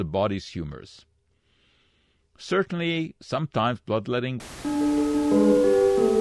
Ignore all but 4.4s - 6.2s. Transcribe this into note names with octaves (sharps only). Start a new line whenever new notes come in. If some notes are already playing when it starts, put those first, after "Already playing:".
D4
A4
A4
D4
G#3 B4
B4
G4
G4
A3 A#3